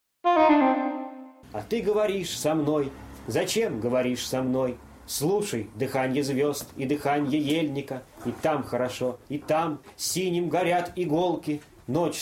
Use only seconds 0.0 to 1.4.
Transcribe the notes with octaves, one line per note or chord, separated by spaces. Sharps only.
F4
D#4
D4
C4